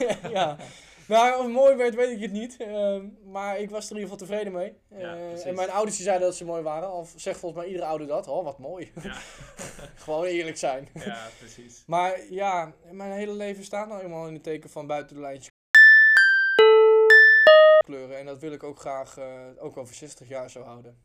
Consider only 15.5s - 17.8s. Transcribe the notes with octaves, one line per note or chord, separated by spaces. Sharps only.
A6
G6
A4
A6
D#5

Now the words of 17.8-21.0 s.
kleuren. En dat wil ik ook graag, eh, ook over 60 jaar zo houden.